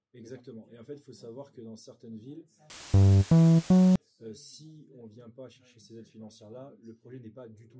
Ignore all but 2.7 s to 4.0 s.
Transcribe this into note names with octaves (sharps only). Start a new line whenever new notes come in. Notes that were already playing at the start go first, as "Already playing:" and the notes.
G2
E3
F#3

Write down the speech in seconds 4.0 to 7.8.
euh, si on vient pas chercher ces aides financières-là, le projet n'est pas du tout